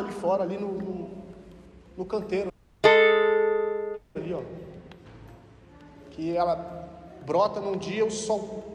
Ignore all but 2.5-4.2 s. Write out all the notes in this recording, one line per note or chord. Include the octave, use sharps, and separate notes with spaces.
G#3 A4